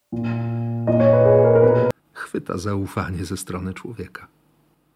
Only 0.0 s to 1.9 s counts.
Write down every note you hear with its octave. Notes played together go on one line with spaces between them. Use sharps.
A#2
A#2 D#5
C#5
B4
G#4
A#4
A#4
B2 B4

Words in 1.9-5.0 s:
chwyta zaufanie ze strony człowieka.